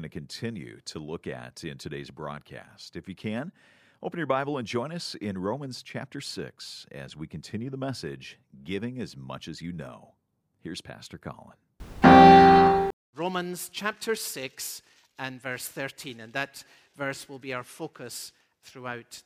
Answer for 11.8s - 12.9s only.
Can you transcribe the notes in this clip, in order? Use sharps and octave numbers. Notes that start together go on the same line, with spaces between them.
C2 F2 G4